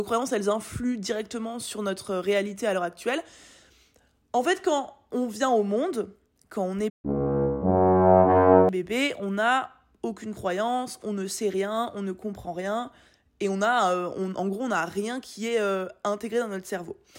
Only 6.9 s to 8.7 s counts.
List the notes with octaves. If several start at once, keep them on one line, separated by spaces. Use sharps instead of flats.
C#2
F#2
F#2